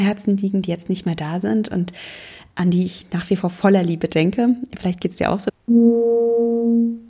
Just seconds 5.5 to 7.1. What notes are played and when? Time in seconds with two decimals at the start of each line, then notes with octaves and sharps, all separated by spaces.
5.70 A#3